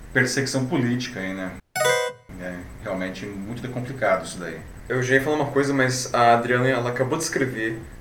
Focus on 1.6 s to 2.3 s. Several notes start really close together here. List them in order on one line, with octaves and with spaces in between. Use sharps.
F#5 D#5 B4 C5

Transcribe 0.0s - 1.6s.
perseguição política aí, né?